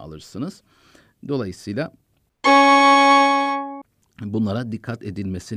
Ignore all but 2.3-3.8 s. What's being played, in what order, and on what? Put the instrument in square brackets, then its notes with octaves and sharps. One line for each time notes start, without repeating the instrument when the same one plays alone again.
[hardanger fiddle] C#4 C#6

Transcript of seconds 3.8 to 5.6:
bunlara dikkat edilmesi